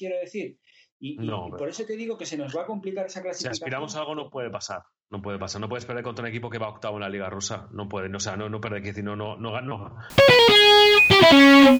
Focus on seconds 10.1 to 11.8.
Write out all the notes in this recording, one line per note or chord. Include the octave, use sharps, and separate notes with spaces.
C#5
B4
A#4
G#4
G4
E4
C#4